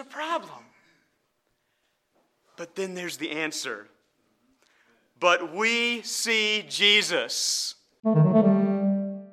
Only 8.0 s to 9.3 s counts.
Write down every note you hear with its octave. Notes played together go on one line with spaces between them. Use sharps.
A3
D#3
F#3
A3
G3